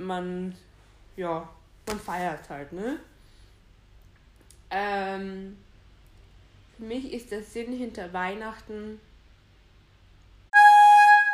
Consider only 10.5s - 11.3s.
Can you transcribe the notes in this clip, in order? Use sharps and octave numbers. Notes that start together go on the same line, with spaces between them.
G#5